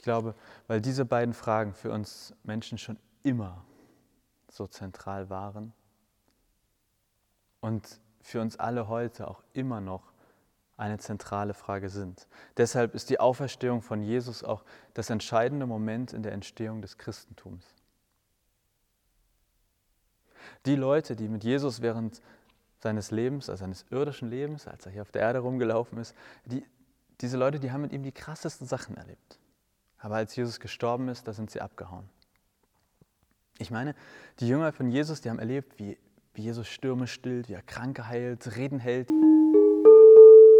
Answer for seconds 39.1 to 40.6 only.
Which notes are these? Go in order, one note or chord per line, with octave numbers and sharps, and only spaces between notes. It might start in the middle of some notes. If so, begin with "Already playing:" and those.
Already playing: D#4
D#4
G#4
A4
A4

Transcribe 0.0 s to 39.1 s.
glaube, weil diese beiden Fragen für uns Menschen schon immer so zentral waren und für uns alle heute auch immer noch eine zentrale Frage sind. Deshalb ist die Auferstehung von Jesus auch das entscheidende Moment in der Entstehung des Christentums. Die Leute, die mit Jesus während seines Lebens, also seines irdischen Lebens, als er hier auf der Erde rumgelaufen ist, die, diese Leute, die haben mit ihm die krassesten Sachen erlebt. Aber als Jesus gestorben ist, da sind sie abgehauen. Ich meine, die Jünger von Jesus, die haben erlebt, wie, wie Jesus Stürme stillt, wie er Kranke heilt, Reden hält,